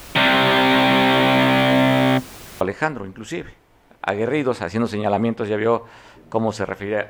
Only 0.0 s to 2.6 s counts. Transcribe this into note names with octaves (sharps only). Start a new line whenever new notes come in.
C3 G3